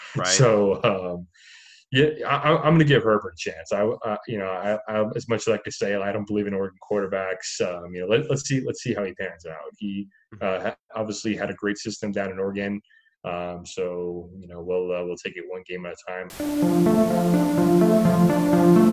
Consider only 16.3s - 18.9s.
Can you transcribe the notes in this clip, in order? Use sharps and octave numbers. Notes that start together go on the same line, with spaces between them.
D4
F3
A3
F3
D4
F3
A3
F3
D4
F3
A3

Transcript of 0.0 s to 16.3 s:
Right. So, um, yeah, I, am going to give Herbert a chance. I, uh, you know, I, I, as much as I like to say, I don't believe in Oregon quarterbacks. Um, you know, let, us see, let's see how he pans out. He mm-hmm. uh, obviously had a great system down in Oregon, um, so you know, we'll uh, we'll take it one game at a time.